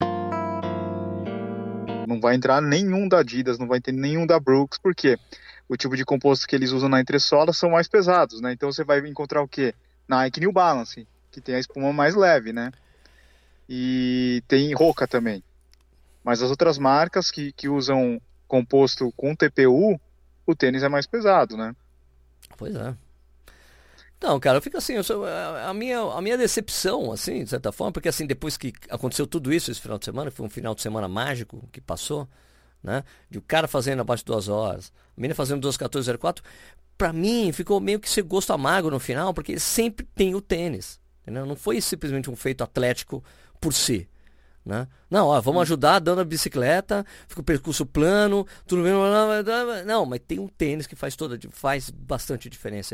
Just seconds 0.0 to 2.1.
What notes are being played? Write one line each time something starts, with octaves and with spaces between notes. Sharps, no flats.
G2 F3 A#3 F4
E4
G2 F3 A#3 E4
A2 G3 A#3
A2 G3 A#3